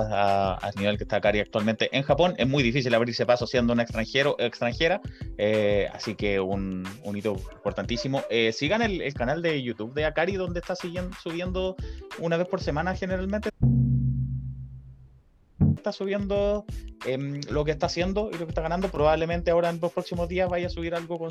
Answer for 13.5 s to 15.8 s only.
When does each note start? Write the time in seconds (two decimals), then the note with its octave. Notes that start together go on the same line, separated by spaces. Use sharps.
13.62 B1 C3 A#3
15.61 F#2 D3 A3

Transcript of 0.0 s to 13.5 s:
al nivel que está Akari actualmente en Japón. Es muy difícil abrirse paso siendo un extranjero extranjera, eh, así que un, hito importantísimo. Eh, sigan el, el canal de YouTube de Akari, donde está siguiendo, subiendo una vez por semana, generalmente